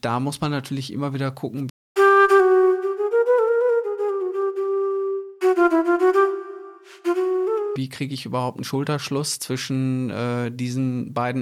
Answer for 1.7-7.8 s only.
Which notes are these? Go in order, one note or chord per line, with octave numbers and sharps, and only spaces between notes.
G4
G4
F#4
G4
G#4
A#4
B4
A4
A#4
B4
A#4
G#4
G#4
G4
F#4
G4
G4
F#4
F4
E4
F4
F#4
G4
F4
F#4
A4
G#4